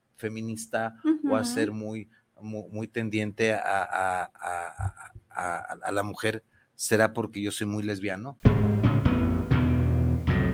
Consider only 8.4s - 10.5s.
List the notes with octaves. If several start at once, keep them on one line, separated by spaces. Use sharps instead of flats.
G#2 G3 G#3
A2 C#3 C#4
A1 F2 B3
E2 G2 B2 D#3
C2 F2 A2 F#3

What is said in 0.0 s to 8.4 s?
feminista o a ser muy, muy, tendiente a, la mujer. ¿Será porque yo soy muy lesbiano?